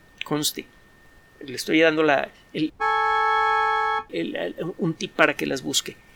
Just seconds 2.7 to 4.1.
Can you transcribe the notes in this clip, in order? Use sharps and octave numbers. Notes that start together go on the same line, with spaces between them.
A4 G#5 C#6